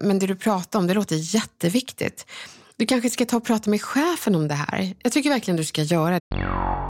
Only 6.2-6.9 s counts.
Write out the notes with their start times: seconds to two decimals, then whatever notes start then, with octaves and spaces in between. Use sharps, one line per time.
6.31 F#1